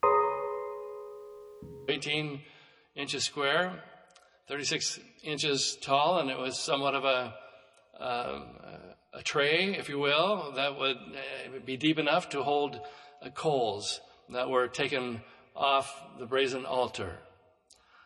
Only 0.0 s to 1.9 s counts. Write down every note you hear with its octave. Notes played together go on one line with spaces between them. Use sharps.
G#4 B4 C#5 A#5 C6 D#6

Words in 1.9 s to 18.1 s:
18 inches square, 36 inches tall, and it was somewhat of a, uh, a tray, if you will, that would uh, be deep enough to hold uh, coals that were taken off the brazen altar.